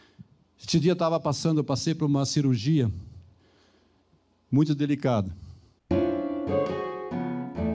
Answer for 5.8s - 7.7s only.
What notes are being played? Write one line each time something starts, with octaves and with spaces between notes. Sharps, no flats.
C#4 D4 E4 F4 C5 C#5
D3 G#3 G#4 C5 C#5
F#4 G#4 C5 G#5
C#3 F3 B3
E2 E3 A3 D5